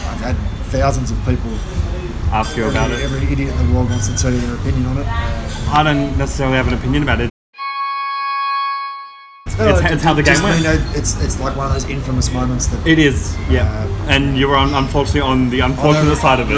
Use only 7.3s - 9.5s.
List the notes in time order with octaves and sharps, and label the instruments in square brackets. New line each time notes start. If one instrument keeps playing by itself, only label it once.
[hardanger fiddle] G#5 C#6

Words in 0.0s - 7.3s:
I've had thousands of people, Ask you about every, it. every idiot in the world wants to tell you their opinion on it. I don't necessarily have an opinion about it.